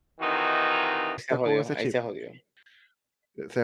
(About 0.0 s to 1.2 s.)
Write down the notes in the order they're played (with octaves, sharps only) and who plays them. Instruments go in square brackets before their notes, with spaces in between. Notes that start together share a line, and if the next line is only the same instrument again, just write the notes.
[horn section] C3 D#3 E3 D#4 F4 F#4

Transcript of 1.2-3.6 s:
se jodió, ahí se jodió. Se